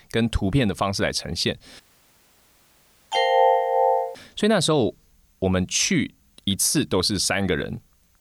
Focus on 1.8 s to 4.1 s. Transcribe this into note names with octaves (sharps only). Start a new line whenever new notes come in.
A#4 C5 F5 G5 A5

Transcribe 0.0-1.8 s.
跟图片的方式来呈现。